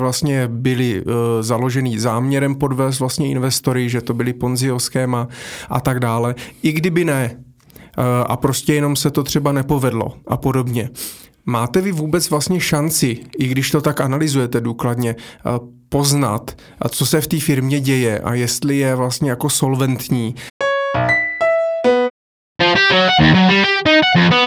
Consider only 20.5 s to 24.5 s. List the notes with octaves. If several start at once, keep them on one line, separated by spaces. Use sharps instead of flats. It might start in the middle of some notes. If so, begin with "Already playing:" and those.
C#5
B1
B6
E5
B3
F3
G4
F#3
F#5
D#2
F#3
G3
G4
D#4
F#5
F2
B3